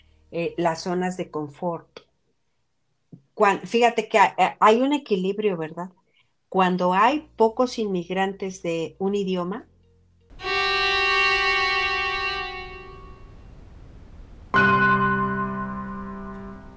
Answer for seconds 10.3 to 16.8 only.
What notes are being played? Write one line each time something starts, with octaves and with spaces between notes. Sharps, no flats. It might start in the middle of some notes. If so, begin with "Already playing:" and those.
F#4 G4
C3 G3 C6 F#6 D#7